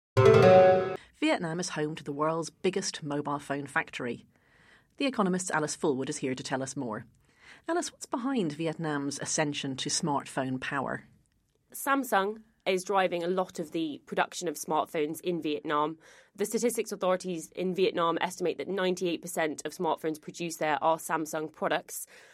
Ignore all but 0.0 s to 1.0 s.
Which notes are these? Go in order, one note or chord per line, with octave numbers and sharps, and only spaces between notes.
C3
A3
D#3
F#3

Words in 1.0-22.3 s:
Vietnam is home to the world's biggest mobile phone factory. The Economist's Alice Fulwood is here to tell us more. Alice, what's behind Vietnam's ascension to smartphone power? Samsung is driving a lot of the production of smartphones in Vietnam. The statistics authorities in Vietnam estimate that 98% of smartphones produced there are Samsung products.